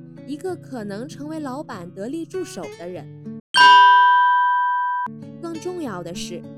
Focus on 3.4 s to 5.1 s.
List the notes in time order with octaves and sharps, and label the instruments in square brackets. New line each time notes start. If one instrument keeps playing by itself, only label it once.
[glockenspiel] B5 G6 G7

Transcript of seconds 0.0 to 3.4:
一个可能成为老板得力助手的人。